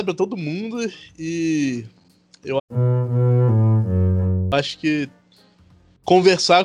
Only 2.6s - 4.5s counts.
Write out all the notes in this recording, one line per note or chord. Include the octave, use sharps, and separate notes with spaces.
B2
B2
A2
F#2